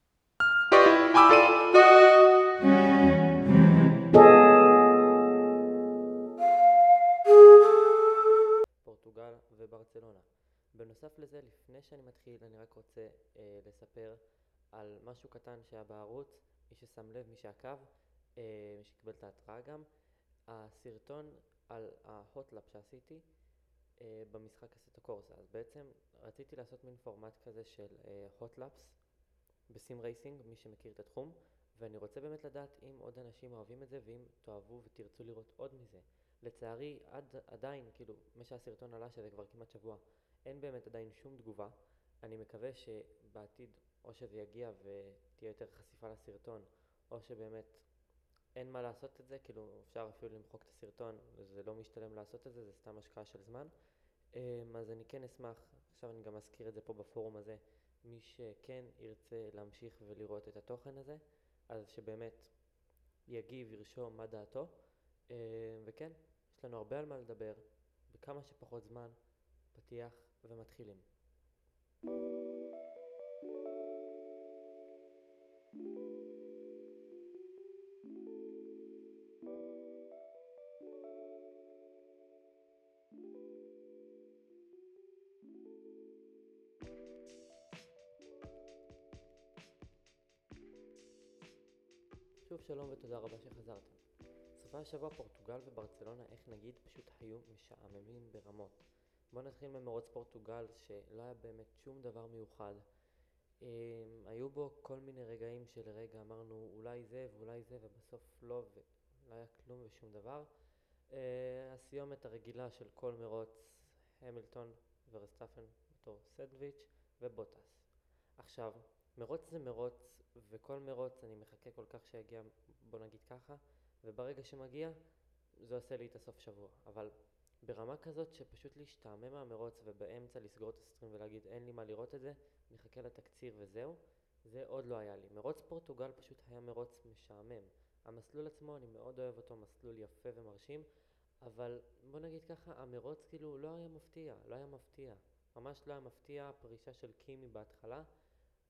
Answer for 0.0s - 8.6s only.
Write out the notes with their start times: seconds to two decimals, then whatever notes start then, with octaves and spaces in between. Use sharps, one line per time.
0.40 F6
0.72 F4 G4 B4 D5 D#5 C#6
0.86 E4
1.14 G5 G#5 B5 D6 E6
1.29 F4 A4 D5 D#7
1.74 F#4 D#5
2.61 G3 C#4 F#4
3.08 E2
3.47 C3 E3 F#3 G#3 C4
4.13 B3 F4 G#4 A4 C#5 D#5
6.39 F5
7.26 G#4
7.61 A4